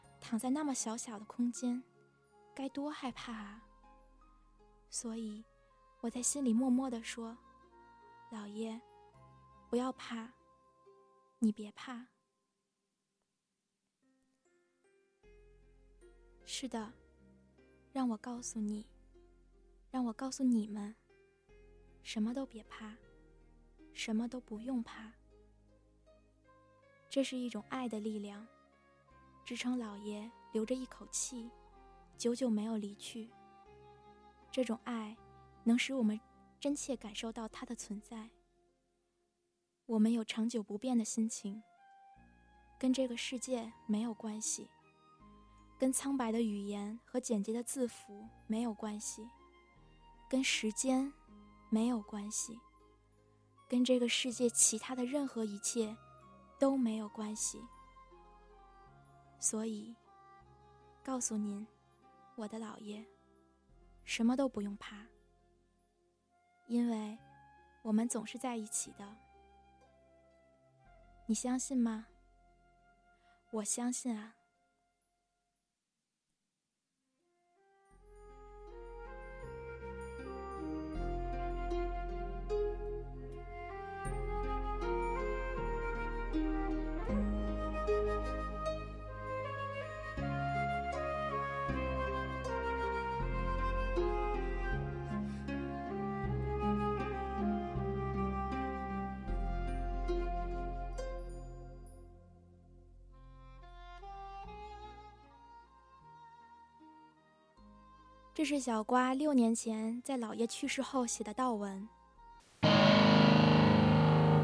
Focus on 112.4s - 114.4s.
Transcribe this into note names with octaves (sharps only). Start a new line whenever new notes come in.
D#3 G#3 A#3 D#5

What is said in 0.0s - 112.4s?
躺在那么小小的空间，该多害怕啊！所以，我在心里默默的说：“老爷，不要怕。”你别怕。是的，让我告诉你，让我告诉你们，什么都别怕，什么都不用怕。这是一种爱的力量，支撑老爷留着一口气，久久没有离去。这种爱，能使我们真切感受到它的存在。我们有长久不变的心情，跟这个世界没有关系，跟苍白的语言和简洁的字符没有关系，跟时间没有关系，跟这个世界其他的任何一切都没有关系。所以，告诉您，我的老爷，什么都不用怕，因为我们总是在一起的。你相信吗？我相信啊。是小瓜六年前在姥爷去世后写的悼文，